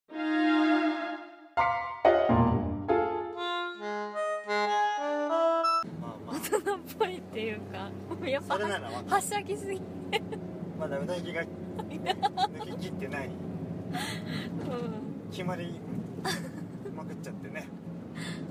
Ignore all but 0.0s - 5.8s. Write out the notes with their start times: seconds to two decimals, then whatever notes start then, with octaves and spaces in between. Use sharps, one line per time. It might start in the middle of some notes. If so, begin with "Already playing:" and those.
0.12 D#4 F4 F5 G#5
1.57 F5 A#5 C6 D6 B6 C#7
2.05 F4 G4 C#5 D#5 F#5
2.29 E1 A#2 A#3
2.51 G2
2.88 F4 G#4 A4 G#5
3.35 F4
3.77 G#3
4.14 D#5
4.46 G#3
4.67 G#4
4.99 D4
5.29 E4
5.63 E6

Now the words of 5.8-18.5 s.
あまあま大人っぽいっていうかやっぱはしゃぎすぎあまだうなぎが抜け切ってない。うん。決まりまくっちゃってね。